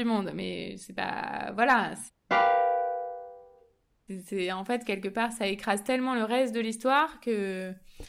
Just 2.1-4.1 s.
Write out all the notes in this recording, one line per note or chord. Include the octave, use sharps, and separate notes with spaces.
G4 A#4 B4 F5